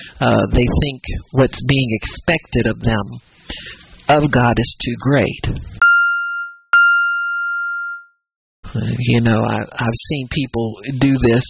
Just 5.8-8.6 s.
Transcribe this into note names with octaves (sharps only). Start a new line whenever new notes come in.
F6
F6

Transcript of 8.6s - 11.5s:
You know, I, I've seen people do this.